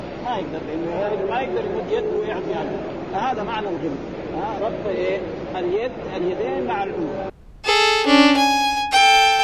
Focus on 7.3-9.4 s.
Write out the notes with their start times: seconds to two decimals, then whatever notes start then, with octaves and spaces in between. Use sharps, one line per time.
7.65 G#4 A4
8.06 C#4 D4
8.37 G#5
8.92 A4 G5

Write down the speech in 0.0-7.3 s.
ما يقدر لأنه ما يقدر يمد يده ويعطي عنه. فهذا معنى الغل ها ربط إيه؟ اليد اليدين مع العنق